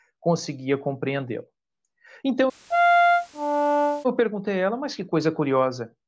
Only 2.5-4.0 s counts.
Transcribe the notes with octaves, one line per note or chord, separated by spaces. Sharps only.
F5
D4